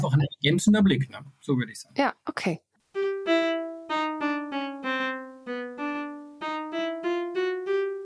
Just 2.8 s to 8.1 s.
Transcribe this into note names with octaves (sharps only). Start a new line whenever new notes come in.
G4
E4
D#4
D4
C#4
C4
B3
D4
D#4
E4
F4
F#4
G4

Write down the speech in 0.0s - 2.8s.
einfach ein ergänzender Blick. Ne? So würde ich sagen. Ja, okay.